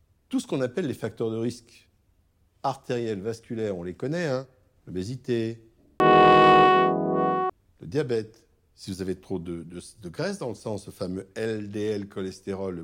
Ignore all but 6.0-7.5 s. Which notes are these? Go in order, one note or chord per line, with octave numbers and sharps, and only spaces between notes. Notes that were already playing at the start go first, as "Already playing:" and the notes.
Already playing: E2 D#3 G#3 B3 F#4
F#2 E3 G#3 B3
F#4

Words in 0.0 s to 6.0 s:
Tout ce qu'on appelle les facteurs de risque artériels, vasculaires, on les connaît, hein l'obésité,